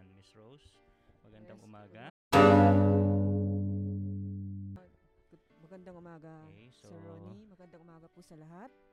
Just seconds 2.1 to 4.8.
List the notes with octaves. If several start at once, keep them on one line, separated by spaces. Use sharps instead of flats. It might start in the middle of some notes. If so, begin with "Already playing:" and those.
G2 C#3 B3 D4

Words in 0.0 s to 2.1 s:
Miss Rose, magandang Yes, umaga.